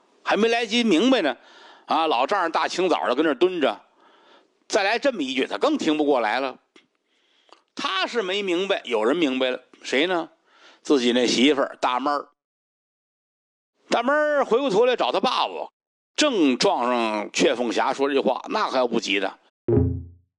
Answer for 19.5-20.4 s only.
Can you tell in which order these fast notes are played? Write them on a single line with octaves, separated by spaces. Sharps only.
A#2 C#3 F2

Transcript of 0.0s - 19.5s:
还没来及明白呢。啊，老丈人大清早的跟那蹲着。再来这么一句，他更听不过来了。他是没明白，有人明白了，谁呢？自己那媳妇儿大妹儿。大妹儿回过头来找他爸爸，正撞上阙凤霞说这句话，那可要不急的。